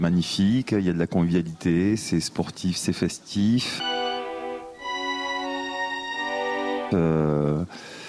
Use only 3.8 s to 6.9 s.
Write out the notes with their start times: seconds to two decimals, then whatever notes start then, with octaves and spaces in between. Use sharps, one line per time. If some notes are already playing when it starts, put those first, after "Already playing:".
Already playing: B3 E4 G4 F#5 F#6
4.81 C#4 F#4 B5 B6
5.48 A#5 A#6
6.15 B3 D4 G4